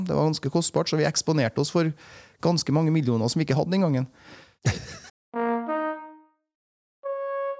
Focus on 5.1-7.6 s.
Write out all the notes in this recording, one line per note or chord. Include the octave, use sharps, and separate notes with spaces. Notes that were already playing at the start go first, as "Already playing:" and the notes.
A#3
D#4
C#5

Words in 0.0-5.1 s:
Det var ganske kostbart, så vi eksponerte oss for ganske mange millioner som vi ikke hadde den gangen.